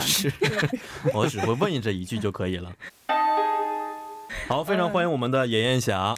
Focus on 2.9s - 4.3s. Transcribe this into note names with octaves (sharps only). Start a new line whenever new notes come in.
D#4 A5
G#4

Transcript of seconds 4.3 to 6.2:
好，非常欢迎我们的妍妍霞。